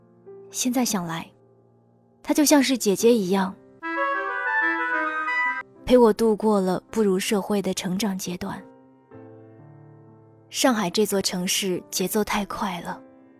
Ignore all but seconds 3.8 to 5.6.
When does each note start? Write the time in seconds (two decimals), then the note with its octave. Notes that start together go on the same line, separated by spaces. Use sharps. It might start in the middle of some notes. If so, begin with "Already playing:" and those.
3.83 E4
3.97 C#5
4.15 G4
4.29 B4
4.46 A5
4.62 E4
4.79 B4
4.93 D#4
5.06 D#6
5.27 B5
5.46 C4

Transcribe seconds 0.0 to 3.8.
现在想来，他就像是姐姐一样。